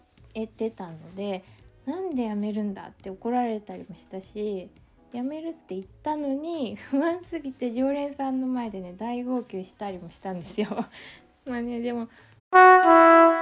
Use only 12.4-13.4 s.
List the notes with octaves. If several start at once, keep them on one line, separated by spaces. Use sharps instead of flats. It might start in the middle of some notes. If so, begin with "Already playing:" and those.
F#4
E4